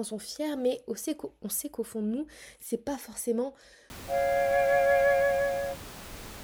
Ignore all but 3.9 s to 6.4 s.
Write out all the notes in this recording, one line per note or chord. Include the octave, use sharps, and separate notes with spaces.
C#5 F5 G5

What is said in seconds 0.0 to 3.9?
sont fiers, mais on sait qu'au fond de nous, c'est pas forcément